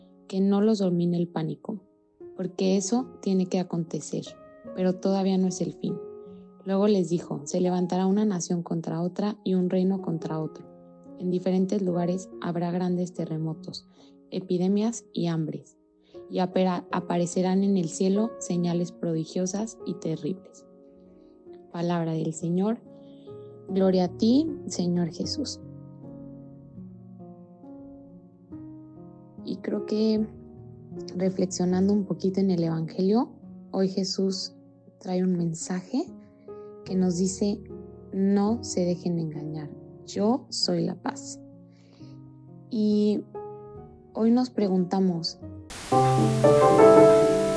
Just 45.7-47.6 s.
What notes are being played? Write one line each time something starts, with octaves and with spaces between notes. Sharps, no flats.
C3 G4 C5
A3
D3 A4 D5
G4 C5
G3
E4 A4
D3 E4 A4
G3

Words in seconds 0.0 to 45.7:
que no los domine el pánico, porque eso tiene que acontecer, pero todavía no es el fin. Luego les dijo, se levantará una nación contra otra y un reino contra otro en diferentes lugares habrá grandes terremotos, epidemias y hambres, y aparecerán en el cielo señales prodigiosas y terribles. Palabra del Señor. Gloria a ti, Señor Jesús. Y creo que reflexionando un poquito en el Evangelio, hoy Jesús trae un mensaje que nos dice, no se dejen engañar, yo soy la paz. Y hoy nos preguntamos,